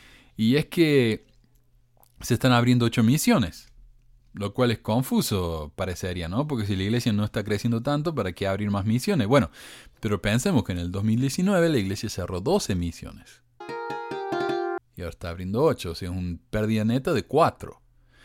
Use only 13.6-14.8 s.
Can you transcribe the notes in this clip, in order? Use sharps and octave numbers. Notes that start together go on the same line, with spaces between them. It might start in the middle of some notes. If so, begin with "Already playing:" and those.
Already playing: F4 G#4
A#4
G#4
G4
F4
G4
F4